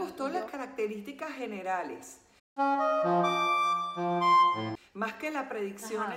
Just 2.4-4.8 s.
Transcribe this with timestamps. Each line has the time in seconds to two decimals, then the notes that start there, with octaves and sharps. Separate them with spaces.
2.58 C#4
2.79 D#5
3.03 F3
3.24 D6
3.96 F3
4.21 C6
4.54 A2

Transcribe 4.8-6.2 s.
más que la predicción Ajá.